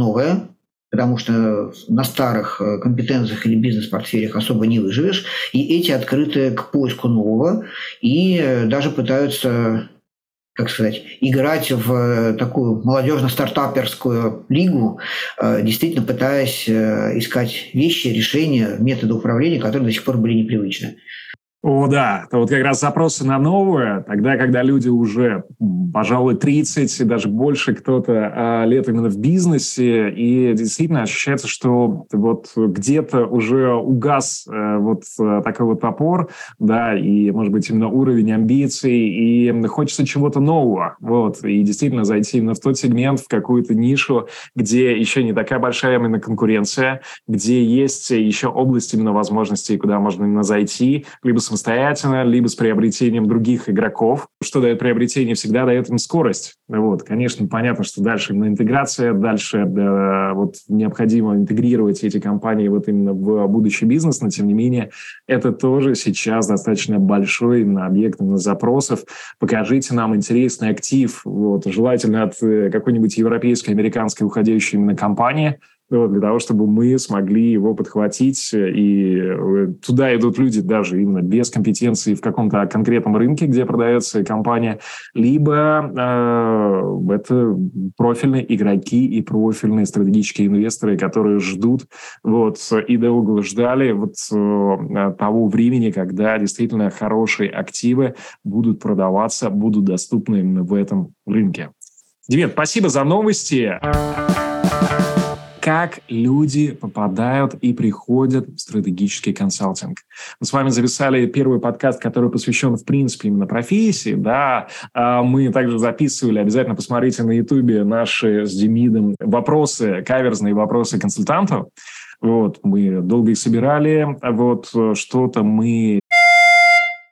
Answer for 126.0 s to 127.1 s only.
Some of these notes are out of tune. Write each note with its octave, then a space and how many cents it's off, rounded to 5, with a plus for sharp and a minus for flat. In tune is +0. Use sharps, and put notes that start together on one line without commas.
F5 +0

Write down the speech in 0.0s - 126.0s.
новое, потому что на старых э, компетенциях или бизнес-портфелях особо не выживешь, и эти открыты к поиску нового, и э, даже пытаются как сказать, играть в э, такую молодежно-стартаперскую лигу, действительно пытаясь искать вещи, решения, методы управления, которые до сих пор были непривычны. О, да, это вот как раз запросы на новое, тогда, когда люди уже, пожалуй, 30 и даже больше кто-то а, лет именно в бизнесе, и действительно ощущается, что вот где-то уже угас э, вот э, такой вот топор, да, и, может быть, именно уровень амбиций, и хочется чего-то нового, вот, и действительно зайти именно в тот сегмент, в какую-то нишу, где еще не такая большая именно конкуренция, где есть еще область именно возможностей, куда можно именно зайти, либо самостоятельно, либо с приобретением других игроков. Что дает приобретение? Всегда дает им скорость. Вот, конечно, понятно, что дальше именно интеграция, дальше да, вот необходимо интегрировать эти компании вот именно в будущий бизнес, но тем не менее это тоже сейчас достаточно большой именно объект именно запросов. Покажите нам интересный актив, вот, желательно от э, какой-нибудь европейской, американской уходящей именно компании– вот, для того, чтобы мы смогли его подхватить. И э, туда идут люди даже именно без компетенции в каком-то конкретном рынке, где продается компания, либо э, это профильные игроки и профильные стратегические инвесторы, которые ждут вот, и долго ждали вот э, того времени, когда действительно хорошие активы будут продаваться, будут доступны именно в этом рынке. Димит, спасибо за новости как люди попадают и приходят в стратегический консалтинг. Мы с вами записали первый подкаст, который посвящен, в принципе, именно профессии. Да, а мы также записывали, обязательно посмотрите на Ютубе наши с Демидом вопросы, каверзные вопросы консультантов. Вот, мы долго их собирали, вот, что-то мы